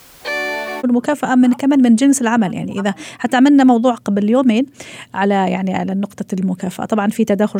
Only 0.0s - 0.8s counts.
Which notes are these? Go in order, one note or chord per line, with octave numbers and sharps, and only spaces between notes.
A3 D4 F#4 D5